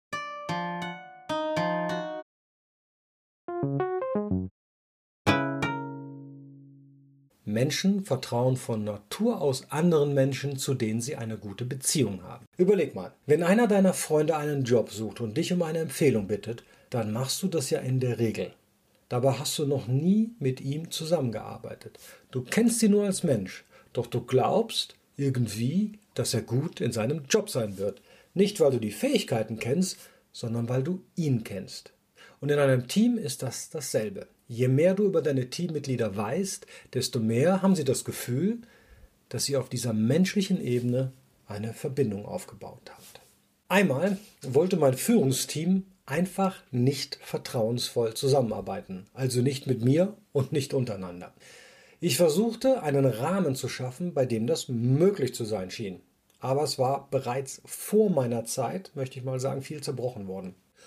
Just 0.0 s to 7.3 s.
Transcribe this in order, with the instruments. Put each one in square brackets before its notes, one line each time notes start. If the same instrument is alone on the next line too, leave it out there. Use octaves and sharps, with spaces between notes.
[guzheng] D5
F3
F#5
D#4
F3
F#4
[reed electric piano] F4
C#3
F#4
C5
G#3
F#2
[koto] C#3 E4 B4
A#4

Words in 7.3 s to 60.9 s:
Menschen vertrauen von Natur aus anderen Menschen, zu denen sie eine gute Beziehung haben. Überleg mal, wenn einer deiner Freunde einen Job sucht und dich um eine Empfehlung bittet, dann machst du das ja in der Regel. Dabei hast du noch nie mit ihm zusammengearbeitet. Du kennst ihn nur als Mensch, doch du glaubst irgendwie, dass er gut in seinem Job sein wird. Nicht, weil du die Fähigkeiten kennst, sondern weil du ihn kennst. Und in einem Team ist das dasselbe. Je mehr du über deine Teammitglieder weißt, desto mehr haben sie das Gefühl, dass sie auf dieser menschlichen Ebene eine Verbindung aufgebaut habt. Einmal wollte mein Führungsteam einfach nicht vertrauensvoll zusammenarbeiten. Also nicht mit mir und nicht untereinander. Ich versuchte, einen Rahmen zu schaffen, bei dem das möglich zu sein schien. Aber es war bereits vor meiner Zeit, möchte ich mal sagen, viel zerbrochen worden.